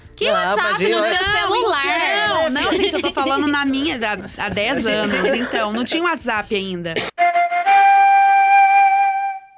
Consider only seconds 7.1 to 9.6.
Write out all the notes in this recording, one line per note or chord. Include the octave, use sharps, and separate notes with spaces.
F5
F5
F5
G5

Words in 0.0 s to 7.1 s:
Que Ah, WhatsApp, imagina, não tinha celular. Não, não, gente, eu tô falando na minha, há, há 10 anos. Então, não tinha WhatsApp ainda.